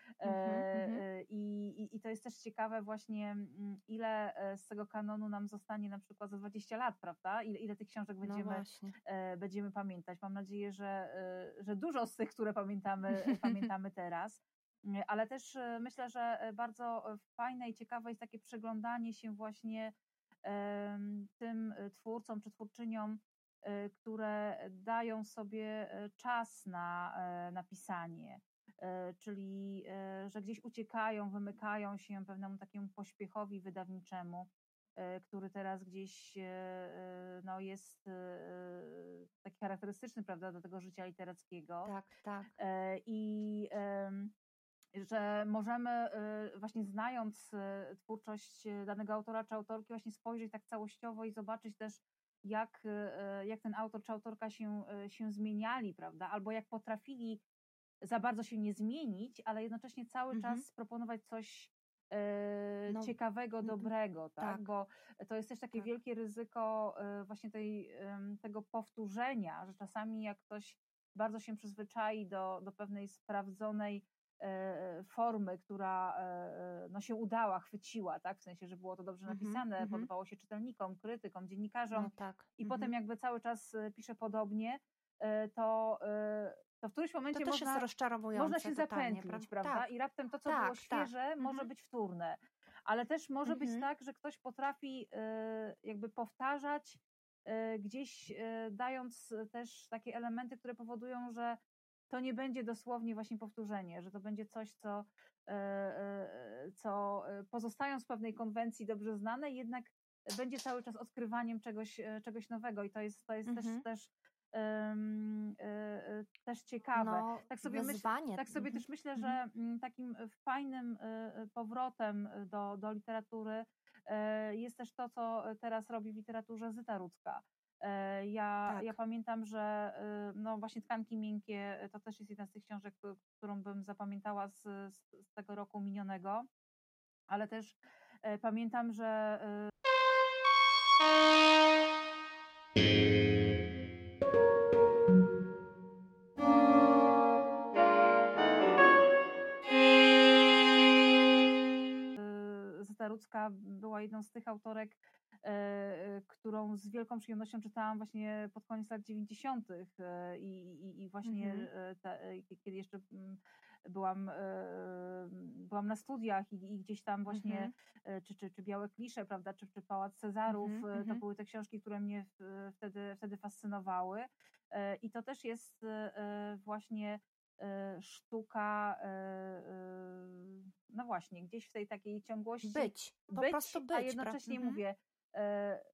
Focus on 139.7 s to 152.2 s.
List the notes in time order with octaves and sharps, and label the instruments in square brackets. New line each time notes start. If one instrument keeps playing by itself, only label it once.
[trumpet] C5
C#6
D#4
[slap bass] F2 G#2
[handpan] C#5
A#4
A#4
F#3
[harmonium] A#3 C#4 [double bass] D4
[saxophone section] G#3 A#3 D4 F4
E2 A3 D#4 F#5
F#3 G3 B3 D4
F2 C#5
[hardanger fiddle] C4 G#4